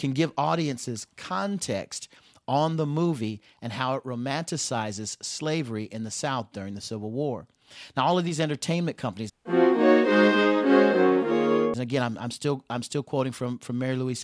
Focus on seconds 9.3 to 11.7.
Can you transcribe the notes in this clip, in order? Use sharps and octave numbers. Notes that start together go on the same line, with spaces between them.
F3 C4 F#4
A#3 D#4 F#4 C#5
G#3 D#4 F#4 C5
G#3 D#4 G#4
G#3 C#4 F#4 C5
D#3 F#3 C#4
D#3 A#3 F4 G#4 C#5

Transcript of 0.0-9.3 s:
can give audiences context on the movie and how it romanticizes slavery in the South during the Civil War. Now, all of these entertainment companies,